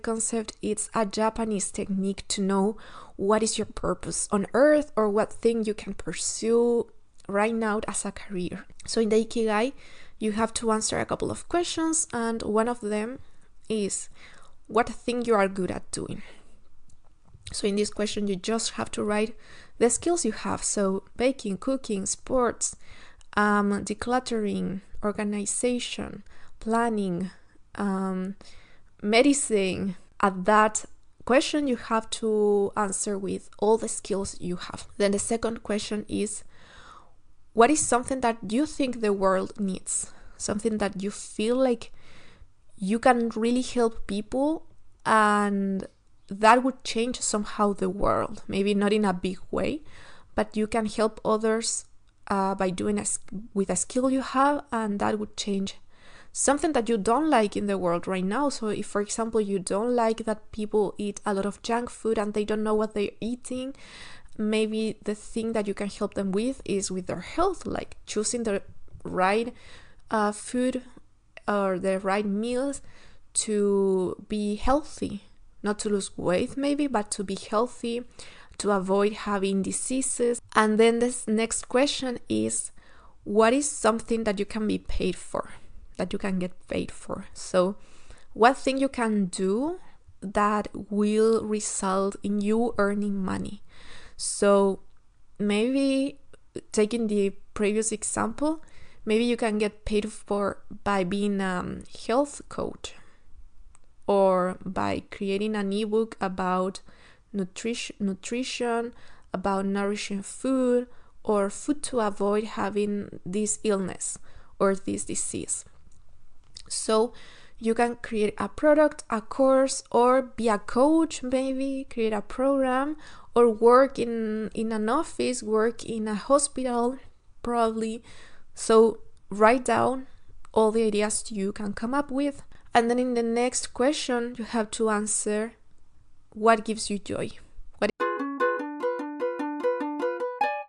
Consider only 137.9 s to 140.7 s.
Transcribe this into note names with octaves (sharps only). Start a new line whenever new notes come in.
F4 G#4 B4
C#4
F4 G#4 B4
D4
F4 B4
D4
F4 B4
D4
F4 B4
D4
F4 B4
B4
D5 G#5